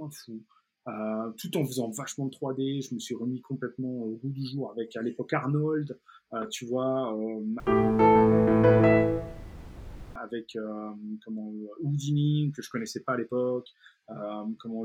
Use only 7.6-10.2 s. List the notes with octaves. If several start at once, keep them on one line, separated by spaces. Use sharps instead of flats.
A2 G4
A2
E3 A4
A2
E3
A2
A2 B4
E3 E5